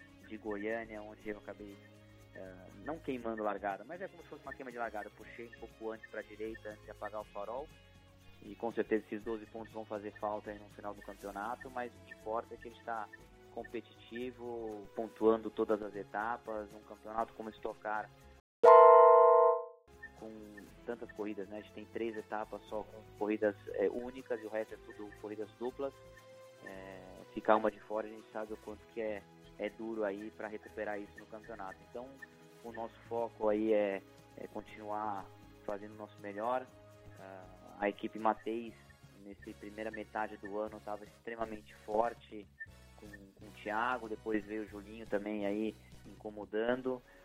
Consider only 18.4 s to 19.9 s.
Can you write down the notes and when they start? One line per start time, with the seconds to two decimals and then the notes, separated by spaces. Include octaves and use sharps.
18.64 A#4 B4 E5 A5 A#5 C6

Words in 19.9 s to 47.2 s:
com tantas corridas, né? A gente tem três etapas só com corridas é, únicas e o resto é tudo corridas duplas. É, ficar uma de fora a gente sabe o quanto que é, é duro aí para recuperar isso no campeonato. Então o nosso foco aí é, é continuar fazendo o nosso melhor. Uh, a equipe Mateis nessa primeira metade do ano estava extremamente forte com, com o Thiago, depois veio o Julinho também aí incomodando.